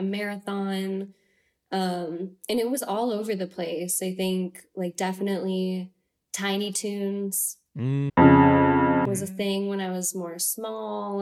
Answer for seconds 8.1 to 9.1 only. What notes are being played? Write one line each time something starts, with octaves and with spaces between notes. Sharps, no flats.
F2 C#3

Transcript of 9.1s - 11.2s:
was a thing when I was more small